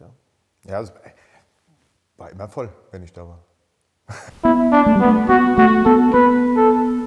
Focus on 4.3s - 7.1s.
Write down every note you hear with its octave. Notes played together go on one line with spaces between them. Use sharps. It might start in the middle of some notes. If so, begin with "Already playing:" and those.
B3 E4
D4
A3
G3
B3
A3
B3 F#4
A3 F#4
B3 A4
B3 B4
A4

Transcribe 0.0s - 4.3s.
Ja. Ja, es war immer voll, wenn ich da war.